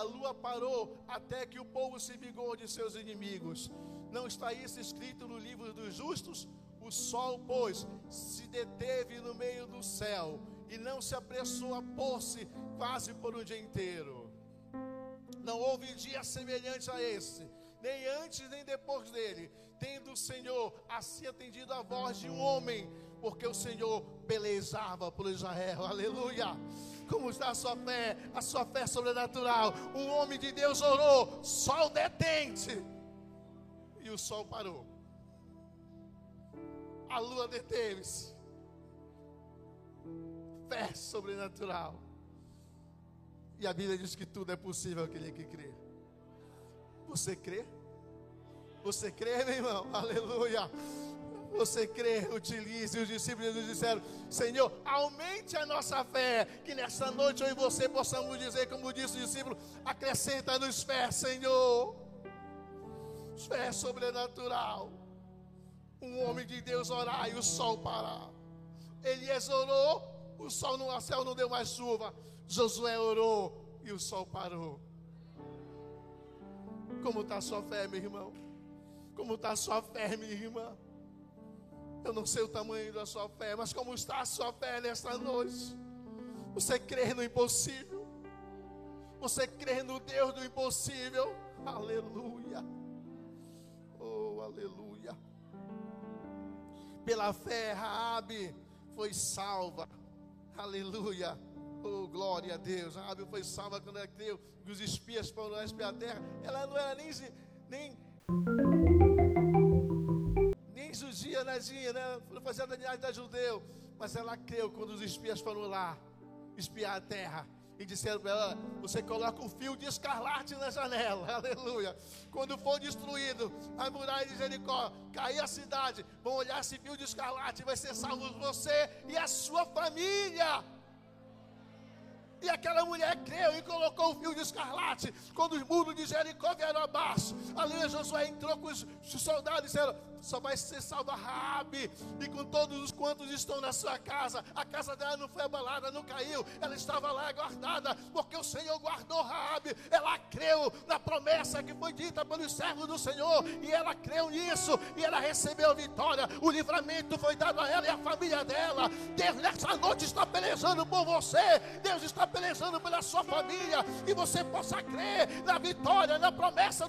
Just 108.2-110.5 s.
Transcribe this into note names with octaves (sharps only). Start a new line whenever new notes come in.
F3
A#3
C#4
F3
E4
E2 F4
F2 G4
F2 F4
E3 F4
E3 G4
F2
E3
E3
G1
G4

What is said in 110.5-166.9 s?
nem judia, nadinha, né? Fazia da linhagem da judeu. Mas ela creu quando os espias foram lá espiar a terra. E disseram para ela: Você coloca um fio de escarlate na janela, aleluia. Quando for destruído a muralha de Jericó, cair a cidade, vão olhar esse fio de escarlate, vai ser salvo você e a sua família. E aquela mulher creu e colocou o fio de escarlate. Quando os muros de Jericó vieram abaixo, ali Josué entrou com os soldados e disseram: Só vai ser salva Rabi e com todos os quantos estão na sua casa. A casa dela não foi abalada, não caiu. Ela estava lá guardada, porque o Senhor guardou Rabi. Ela creu na promessa que foi dita pelos servos do Senhor. E ela creu nisso. E ela recebeu a vitória. O livramento foi dado a ela e a família dela. Deus nessa noite está pelejando por você. Deus está pelejando pela sua família, e você possa crer na vitória, na promessa